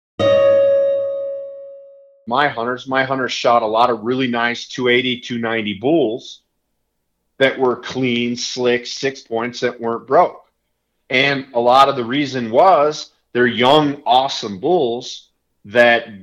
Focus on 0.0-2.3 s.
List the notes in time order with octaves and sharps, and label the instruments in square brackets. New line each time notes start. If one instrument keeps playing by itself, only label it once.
[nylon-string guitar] C#5 D#5